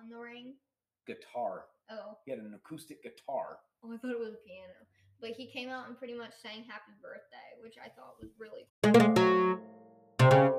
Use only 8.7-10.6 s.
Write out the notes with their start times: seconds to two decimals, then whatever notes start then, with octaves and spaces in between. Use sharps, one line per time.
8.84 G#3
8.94 A#3
9.00 G#3
9.16 F#3
10.19 C3
10.31 C#3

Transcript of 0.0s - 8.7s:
in the ring. Guitar. Oh, He had an acoustic guitar. Oh, I thought it was a piano. But he came out and pretty much sang happy birthday, which I thought was really